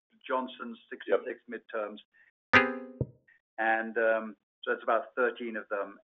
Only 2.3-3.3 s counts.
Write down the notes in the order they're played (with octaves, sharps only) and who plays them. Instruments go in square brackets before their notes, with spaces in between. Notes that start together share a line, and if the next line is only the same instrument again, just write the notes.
[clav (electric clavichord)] B3 C4 G4 G#4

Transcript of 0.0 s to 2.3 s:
Johnson's 66 midterms,